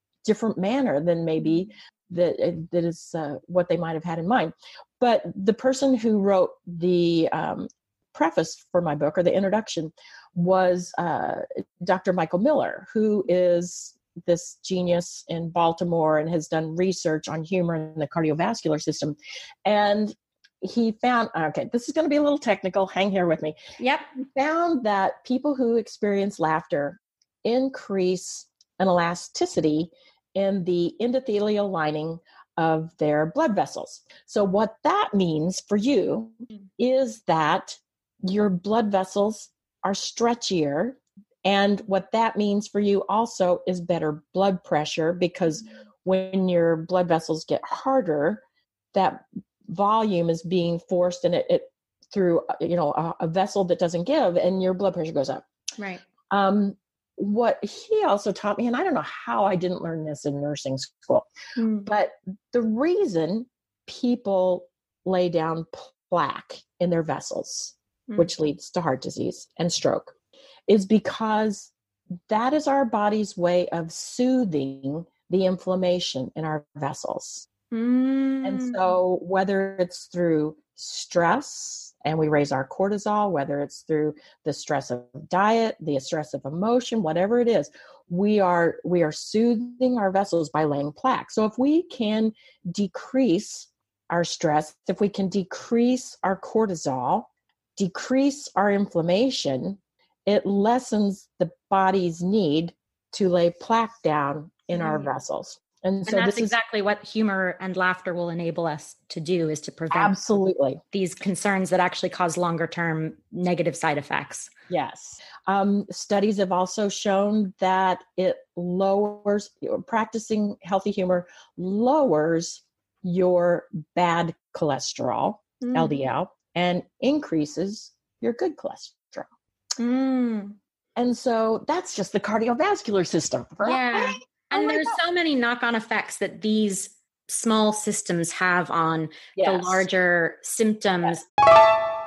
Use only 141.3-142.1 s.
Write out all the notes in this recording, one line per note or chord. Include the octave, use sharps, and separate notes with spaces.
E5 G#5 A5 C#6 D6